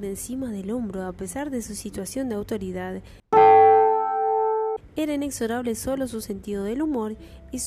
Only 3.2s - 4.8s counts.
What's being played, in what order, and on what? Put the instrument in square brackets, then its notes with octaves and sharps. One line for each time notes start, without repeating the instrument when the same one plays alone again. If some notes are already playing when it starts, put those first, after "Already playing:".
[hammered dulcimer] A4 G5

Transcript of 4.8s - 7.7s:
Era inexorable solo su sentido del humor y